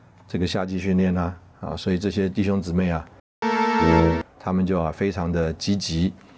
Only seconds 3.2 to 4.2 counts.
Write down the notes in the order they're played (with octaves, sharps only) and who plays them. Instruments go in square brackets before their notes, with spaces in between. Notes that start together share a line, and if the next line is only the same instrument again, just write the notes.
[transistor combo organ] A3 A#3
[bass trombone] E2